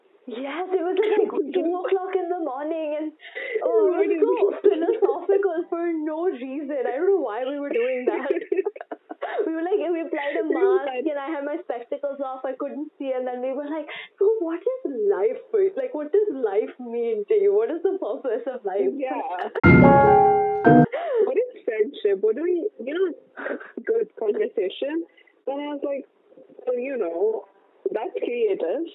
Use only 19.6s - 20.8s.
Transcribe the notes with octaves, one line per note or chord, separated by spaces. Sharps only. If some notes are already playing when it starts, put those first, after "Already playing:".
C#2 B2 F3 F6 C7
C#5 G#5 C#6
G#4 G5
D#3 B3 F5 G6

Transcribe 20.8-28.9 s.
what is friendship? What do we, you know, good conversation. Then I was like, well, you know, that's creative.